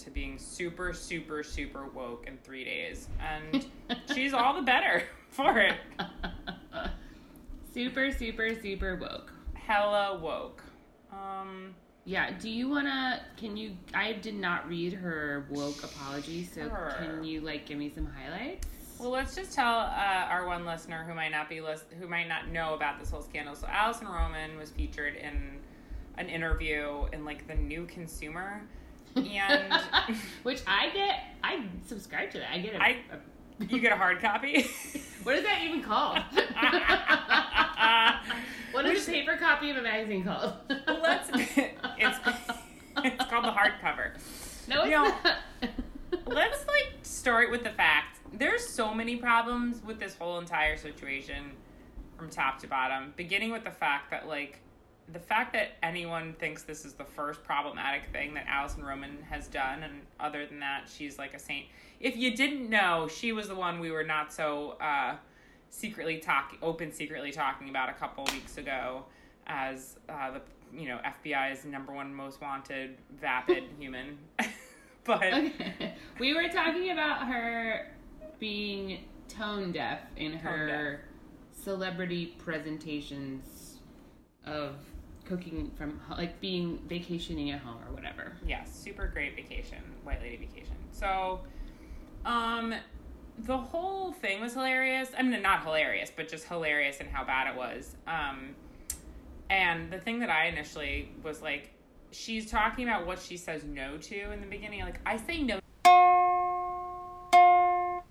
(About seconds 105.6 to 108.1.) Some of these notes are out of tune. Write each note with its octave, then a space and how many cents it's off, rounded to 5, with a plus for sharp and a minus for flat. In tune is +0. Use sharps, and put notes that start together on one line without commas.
F4 +45
F4 +30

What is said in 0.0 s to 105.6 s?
to being super, super, super woke in three days. And she's all the better for it. super, super, super woke. Hella woke. Um, Yeah, do you wanna? Can you? I did not read her woke apology, so Sure. can you like give me some highlights? Well, let's just tell uh, our one listener who might not be list- who might not know about this whole scandal. So, Alison Roman was featured in an interview in like the New Consumer, and Which I get. I subscribe to that. I get a. I- a- you get a hard copy. what is that even called? what is a paper copy of a magazine called? let's it's it's called the hardcover. no, it's You know, not. Let's like start with the fact. There's so many problems with this whole entire situation from top to bottom, beginning with the fact that like the fact that anyone thinks this is the first problematic thing that Alison Roman has done, and other than that, she's like a saint. If you didn't know, she was the one we were not so uh, secretly talking, open secretly talking about a couple weeks ago as uh, the you know FBI's number one most wanted vapid human. but Okay. We were talking about her being tone deaf in her celebrity presentations of cooking from like being vacationing at home or whatever. Yes, super great vacation, white lady vacation. So, um, the whole thing was hilarious. I mean, not hilarious, but just hilarious in how bad it was. Um, and the thing that I initially was like, she's talking about what she says no to in the beginning. Like, I say no